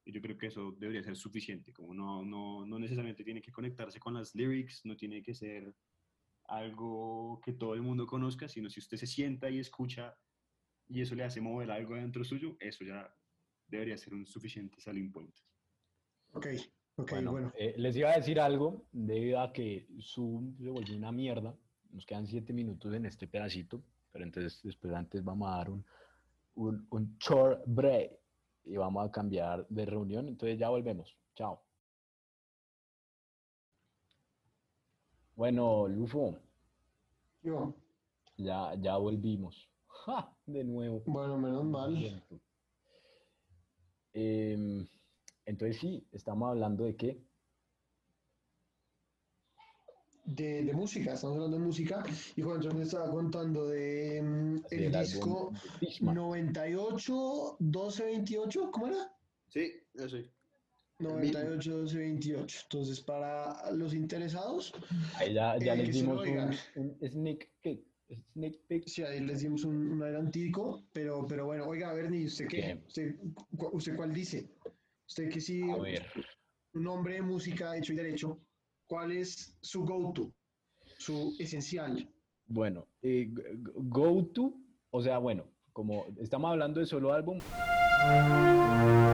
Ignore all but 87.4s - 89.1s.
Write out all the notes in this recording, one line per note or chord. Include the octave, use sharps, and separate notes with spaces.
F5
D3
F4
A#2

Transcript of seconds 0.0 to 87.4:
Y yo creo que eso debería ser suficiente, como no, no, no necesariamente tiene que conectarse con las lyrics, no tiene que ser algo que todo el mundo conozca, sino si usted se sienta y escucha y eso le hace mover algo dentro suyo, eso ya debería ser un suficiente selling point. Ok, ok, bueno, bueno. eh, les iba a decir algo debido a que Zoom se volvió una mierda. Nos quedan siete minutos en este pedacito, pero entonces después antes vamos a dar un, un, un short break y vamos a cambiar de reunión. Entonces ya volvemos. Chao. Bueno, Lufo, Yo, ya, ya volvimos. ¡Ja! De nuevo. bueno, menos mal. Em, entonces sí, estamos hablando de qué? De, de música, estamos hablando de música. Y Juancho me estaba contando de mm, el disco de Fishman. 98, 12, 28, ¿cómo era? Sí, eso. 98, 12, 28. Entonces, para los interesados, Ahí ya, ya Eh, les dimos un, un sneak peek. Sneak peek. sí, ahí les dimos un, un adelantico, pero, pero bueno, oiga, Bernie, ¿usted qué? ¿Usted, ¿Usted cuál dice? Usted que sí, A ver, un hombre de música hecho y derecho, ¿cuál es su go-to? Su esencial. bueno, eh, g- g- go to, o sea, bueno, como estamos hablando de solo álbum